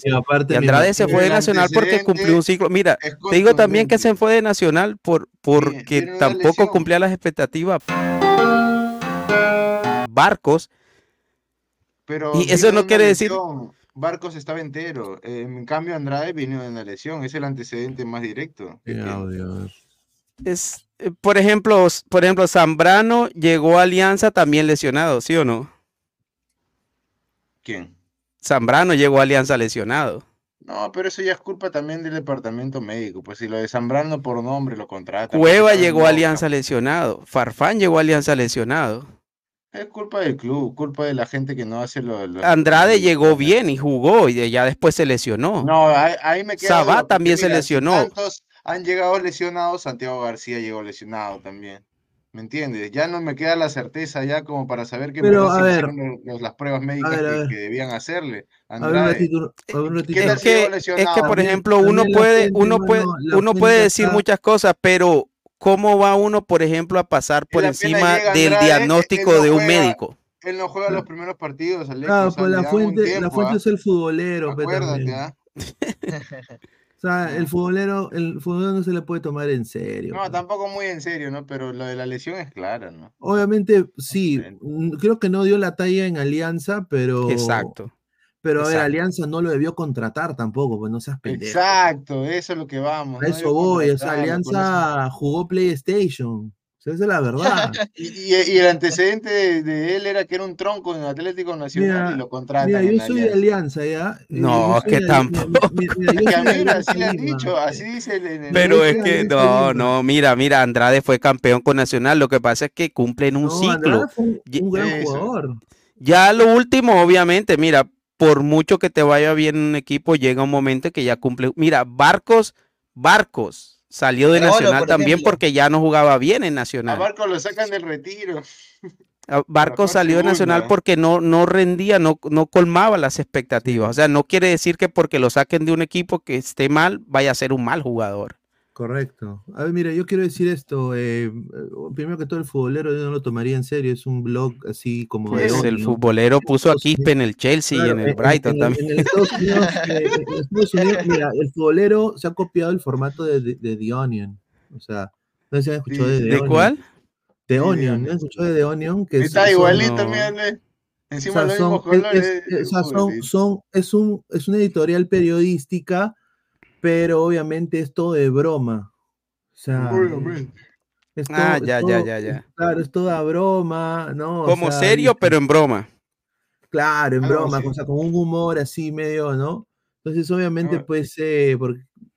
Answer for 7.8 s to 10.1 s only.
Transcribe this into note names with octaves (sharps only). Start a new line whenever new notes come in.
F2
G4
A#3
F2
G#3
B2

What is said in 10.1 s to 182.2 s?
Barcos. Pero y eso no quiere decir. Barcos estaba entero. En cambio, Andrade vino de una lesión. Es el antecedente más directo. Es, eh, por ejemplo, por ejemplo, Zambrano llegó a Alianza también lesionado, ¿sí o no? ¿Quién? Zambrano llegó a Alianza lesionado. No, pero eso ya es culpa también del departamento médico. Pues si lo de Zambrano por nombre lo contrata. Cueva llegó a Alianza lesionado. Farfán llegó a Alianza lesionado. Es culpa del club, culpa de la gente que no hace lo. lo Andrade llegó bien y jugó y ya después se lesionó. No, ahí, me queda. Sabá también se lesionó han llegado lesionados, Santiago García llegó lesionado también. ¿Me entiendes? Ya no me queda la certeza ya como para saber que Pero, a ver, las pruebas médicas que, debían hacerle. es, que, es que, por ejemplo, uno puede, uno puede, uno puede decir muchas cosas, pero ¿cómo va uno, por ejemplo, a pasar por encima del diagnóstico de un médico? Él no juega los primeros partidos, Claro, pues la fuente, la fuente ¿ah? es el futbolero. Acuérdate, ¿ah? O sea, el futbolero, el futbolero no se le puede tomar en serio. No, tampoco muy en serio, ¿no? Pero lo de la lesión es clara, ¿no? Obviamente, sí. Creo que no dio la talla en Alianza, pero. Exacto. Pero a ver, Alianza no lo debió contratar tampoco, pues no seas pendejo. Exacto, eso es lo que vamos. A eso voy, o sea, Alianza jugó PlayStation esa es la verdad. y, el antecedente de, él era que era un tronco en Atlético Nacional y lo contratan. Mira, yo soy de Alianza, ¿ya? No, que tampoco. Mira, así le han dicho, así dice el, Pero es que, no, no, mira, mira, Andrade fue campeón con Nacional, lo que pasa es que cumplen un ciclo. un, gran jugador. Ya lo último, obviamente, mira, por mucho que te vaya bien un equipo, llega un momento que ya cumple. Mira, Barcos, Barcos Salió de Nacional también porque ya no jugaba bien en Nacional. A Barco lo sacan del retiro. Barco salió de Nacional porque no, no rendía, no, no colmaba las expectativas. O sea, no quiere decir que porque lo saquen de un equipo que esté mal, vaya a ser un mal jugador. Correcto. A ver, mira, yo quiero decir esto. Eh, primero que todo, el futbolero yo no lo tomaría en serio. Es un blog así como de. Pues el futbolero puso a Quispe en el Chelsea y en el Brighton también. En, Estados Unidos, mira, el futbolero se ha copiado el formato de, de, The Onion. O sea, no se han escuchado de The ¿De cuál? The Onion. ¿No han escuchado de The Onion? Que Está igualito, mira. Encima o sea, son, es, es, son, son, es, un, es una editorial periodística pero obviamente es todo de broma. O sea, ah, ya, ya, ya, ya. Claro, es toda broma, ¿no? Como serio, pero en broma. Claro, en broma, o sea, con un humor así medio, ¿no? Entonces, obviamente, ah. pues, eh, porque